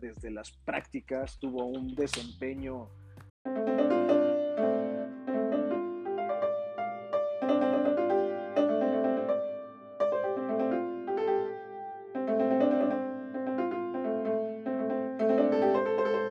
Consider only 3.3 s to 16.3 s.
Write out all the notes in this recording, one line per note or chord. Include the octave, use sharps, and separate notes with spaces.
C4
A3
C4
D4
F4
D4
A3
C4
C4
A3
D4
F4
G4
F5
D5
D5
F5
D5
C4
D4
C4
D4
D4
F4
G4
D4
A3
C4
A3
C4
C4
D5
D5
C5
G4
C4
A3
C4
F4
G4
A4
G4
C4
A3
C4
C4
D4
C4
D4
C4
C4
C4
F4
F4
C4
A3
A3
C4
A3
C4
A3
C4
D4
A4
G4
C5
A4
C5
A4
C5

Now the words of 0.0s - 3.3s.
Desde las prácticas tuvo un desempeño,